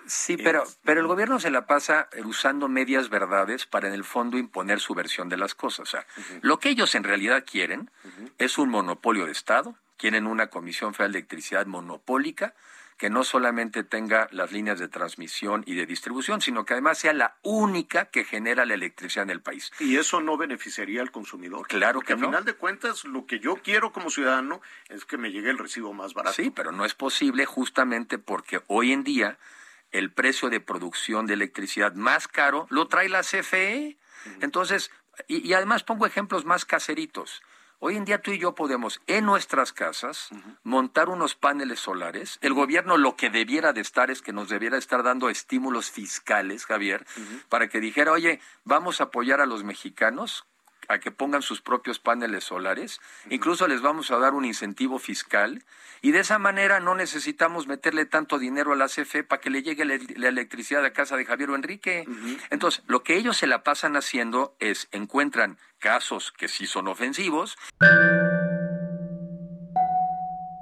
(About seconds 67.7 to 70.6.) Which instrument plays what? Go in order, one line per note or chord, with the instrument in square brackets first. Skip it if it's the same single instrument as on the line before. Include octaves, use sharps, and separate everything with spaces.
[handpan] E3 F3 D5 [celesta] F#6 G6 A6
[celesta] F#5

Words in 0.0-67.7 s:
Sí, pero, eh, pero el gobierno se la pasa usando medias verdades para en el fondo imponer su versión de las cosas. O sea, lo que ellos en realidad quieren es un monopolio de Estado, quieren una Comisión Federal de Electricidad monopólica, que no solamente tenga las líneas de transmisión y de distribución, sino que además sea la única que genera la electricidad en el país. ¿Y eso no beneficiaría al consumidor? Claro que no. Al final de cuentas, lo que yo quiero como ciudadano es que me llegue el recibo más barato. Sí, pero no es posible justamente porque hoy en día el precio de producción de electricidad más caro lo trae la CFE. Entonces, y, y además pongo ejemplos más caseritos. Hoy en día tú y yo podemos en nuestras casas montar unos paneles solares. El gobierno lo que debiera de estar es que nos debiera estar dando estímulos fiscales, Javier, para que dijera, oye, vamos a apoyar a los mexicanos a que pongan sus propios paneles solares, incluso les vamos a dar un incentivo fiscal. Y de esa manera no necesitamos meterle tanto dinero a la CFE para que le llegue la, electricidad a casa de Javier o Enrique. Entonces, lo que ellos se la pasan haciendo es encuentran casos que sí son ofensivos